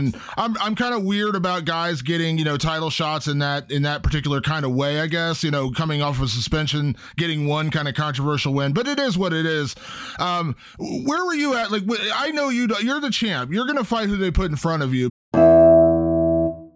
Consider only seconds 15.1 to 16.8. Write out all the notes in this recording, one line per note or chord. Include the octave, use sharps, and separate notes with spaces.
E2 E5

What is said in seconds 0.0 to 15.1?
And I'm I'm kind of weird about guys getting you know title shots in that in that particular kind of way. I guess you know coming off of suspension, getting one kind of controversial win, but it is what it is. Um, where were you at? Like I know you you're the champ. You're gonna fight fight who they put in front of you.